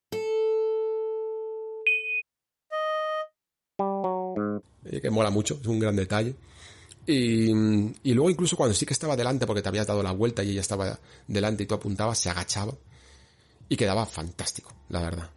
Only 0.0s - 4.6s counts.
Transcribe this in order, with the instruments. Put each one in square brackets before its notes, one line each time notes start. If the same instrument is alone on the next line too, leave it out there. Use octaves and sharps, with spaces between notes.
[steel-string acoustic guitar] A4
[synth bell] D#7
[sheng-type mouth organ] D#5
[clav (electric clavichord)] G3
F#3
G#2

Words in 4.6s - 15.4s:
eh, que mola mucho, es un gran detalle. Y, y luego incluso cuando sí que estaba delante porque te habías dado la vuelta y ella estaba delante y tú apuntabas, se agachaba y quedaba fantástico, la verdad.